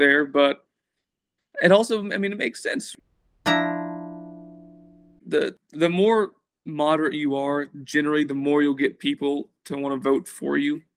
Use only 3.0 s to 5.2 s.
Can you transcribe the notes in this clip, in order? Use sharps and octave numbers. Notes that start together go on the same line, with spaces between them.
F3 D4 E4 A#5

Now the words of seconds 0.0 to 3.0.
there. But it also, I mean, it makes sense.